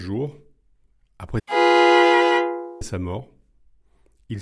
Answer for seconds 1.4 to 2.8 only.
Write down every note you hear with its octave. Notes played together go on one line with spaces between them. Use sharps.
F4 G#4 B4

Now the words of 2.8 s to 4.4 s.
sa mort, il,